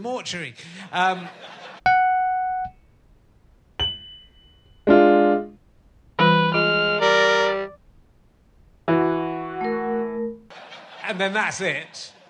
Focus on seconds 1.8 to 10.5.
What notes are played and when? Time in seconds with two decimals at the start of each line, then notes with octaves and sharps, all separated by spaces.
1.86 F#5
3.80 F#7
4.87 G#3 D4 F4
6.19 E3 G3 F4 B4
6.54 G#3 F4 F6
7.01 G3 A#4 D5
8.88 E3 F#4
9.61 A3 A#4